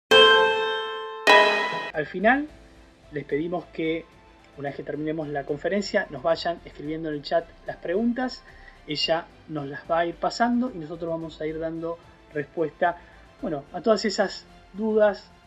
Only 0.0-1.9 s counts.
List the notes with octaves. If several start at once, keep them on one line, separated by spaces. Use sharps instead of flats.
A4 C5
G#3 D#5 E5 G#5 B5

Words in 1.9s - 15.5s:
al final. Les pedimos que una vez que terminemos la conferencia nos vayan escribiendo en el chat las preguntas. Ella nos las va a ir pasando y nosotros vamos a ir dando respuesta bueno, a todas esas dudas,